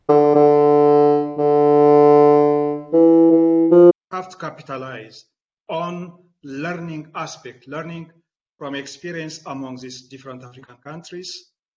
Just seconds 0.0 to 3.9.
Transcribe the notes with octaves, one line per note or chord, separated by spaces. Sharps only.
D3
D3
D3
E3
E3
F3